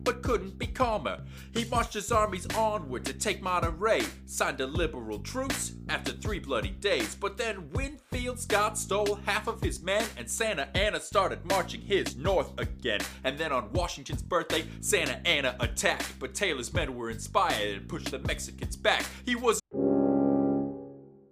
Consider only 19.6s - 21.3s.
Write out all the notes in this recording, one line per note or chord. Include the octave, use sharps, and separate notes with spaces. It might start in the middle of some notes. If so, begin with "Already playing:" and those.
C#2 G2 C#4 G4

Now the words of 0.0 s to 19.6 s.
but couldn't be calmer. He marched his armies onward to take Monterey, signed a liberal truce after three bloody days. But then Winfield Scott stole half of his men, and Santa Anna started marching his north again. And then on Washington's birthday, Santa Anna attacked. But Taylor's men were inspired and pushed the Mexicans back. He was